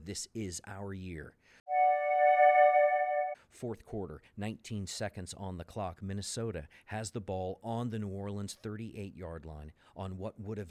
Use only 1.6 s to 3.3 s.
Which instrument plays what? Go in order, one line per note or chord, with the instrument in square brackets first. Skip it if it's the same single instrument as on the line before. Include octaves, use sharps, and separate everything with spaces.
[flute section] D5 F#5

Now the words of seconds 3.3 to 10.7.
Fourth quarter, 19 seconds on the clock. Minnesota has the ball on the New Orleans 38 yard line on what would have